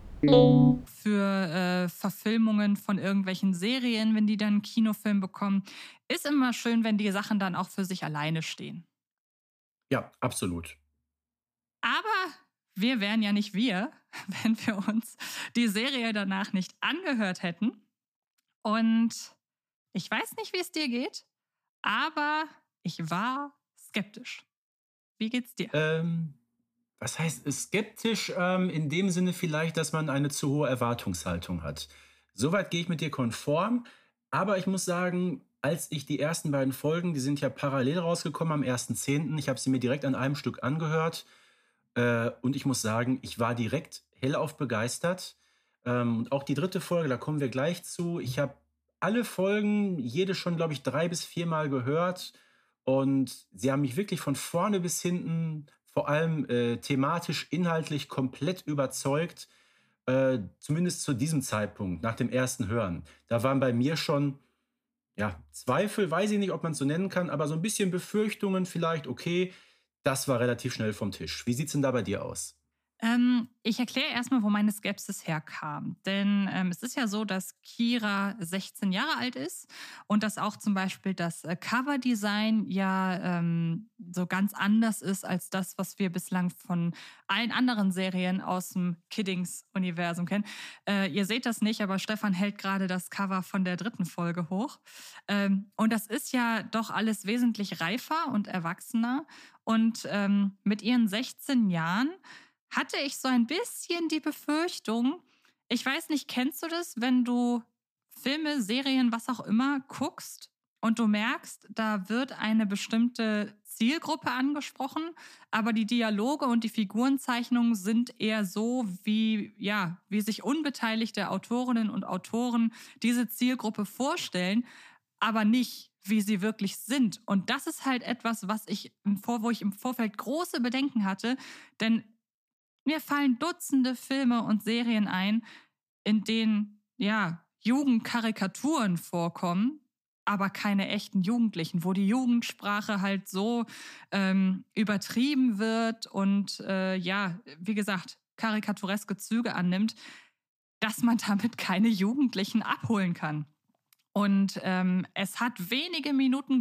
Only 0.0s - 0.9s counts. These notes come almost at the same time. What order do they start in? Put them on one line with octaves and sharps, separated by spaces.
D3 C#4 B3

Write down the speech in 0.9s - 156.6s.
für äh, Verfilmungen von irgendwelchen Serien, wenn die dann einen Kinofilm bekommen. Ist immer schön, wenn die Sachen dann auch für sich alleine stehen. Ja, absolut. Aber wir wären ja nicht wir, wenn wir uns die Serie danach nicht angehört hätten. Und ich weiß nicht, wie es dir geht, aber ich war skeptisch. Wie geht's dir? Ähm, was heißt skeptisch? Ähm, in dem Sinne vielleicht, dass man eine zu hohe Erwartungshaltung hat. Soweit gehe ich mit dir konform. Aber ich muss sagen, als ich die ersten beiden Folgen, die sind ja parallel rausgekommen am 1.10., ich habe sie mir direkt an einem Stück angehört äh, und ich muss sagen, ich war direkt hellauf begeistert. Ähm, und auch die dritte Folge, da kommen wir gleich zu. Ich habe alle Folgen, jede schon, glaube ich, drei bis viermal gehört. Und sie haben mich wirklich von vorne bis hinten, vor allem äh, thematisch, inhaltlich komplett überzeugt. Äh, zumindest zu diesem Zeitpunkt, nach dem ersten Hören. Da waren bei mir schon ja, Zweifel, weiß ich nicht, ob man es so nennen kann, aber so ein bisschen Befürchtungen vielleicht, okay, das war relativ schnell vom Tisch. Wie sieht es denn da bei dir aus? Ähm, ich erkläre erstmal, wo meine Skepsis herkam. Denn ähm, es ist ja so, dass Kira 16 Jahre alt ist und dass auch zum Beispiel das äh, Coverdesign ja ähm, so ganz anders ist als das, was wir bislang von allen anderen Serien aus dem Kiddings-Universum kennen. Äh, ihr seht das nicht, aber Stefan hält gerade das Cover von der dritten Folge hoch. Ähm, und das ist ja doch alles wesentlich reifer und erwachsener. Und ähm, mit ihren 16 Jahren hatte ich so ein bisschen die Befürchtung, ich weiß nicht, kennst du das, wenn du Filme, Serien, was auch immer guckst und du merkst, da wird eine bestimmte Zielgruppe angesprochen, aber die Dialoge und die Figurenzeichnungen sind eher so, wie, ja, wie sich unbeteiligte Autorinnen und Autoren diese Zielgruppe vorstellen, aber nicht, wie sie wirklich sind. Und das ist halt etwas, was ich wo ich im Vorfeld große Bedenken hatte, denn mir fallen Dutzende Filme und Serien ein, in denen, ja, Jugendkarikaturen vorkommen, aber keine echten Jugendlichen, wo die Jugendsprache halt so ähm, übertrieben wird und äh, ja, wie gesagt, karikatureske Züge annimmt, dass man damit keine Jugendlichen abholen kann. Und ähm, es hat wenige Minuten